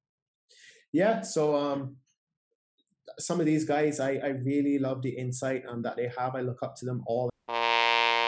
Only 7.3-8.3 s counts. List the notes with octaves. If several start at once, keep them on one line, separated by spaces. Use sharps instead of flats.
A#2